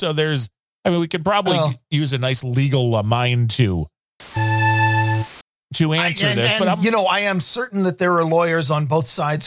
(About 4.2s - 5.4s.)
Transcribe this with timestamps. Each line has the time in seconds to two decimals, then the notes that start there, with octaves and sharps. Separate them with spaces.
4.36 A2 A5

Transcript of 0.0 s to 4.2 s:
So, there's, I mean, we could probably Well- use a nice legal uh, mind to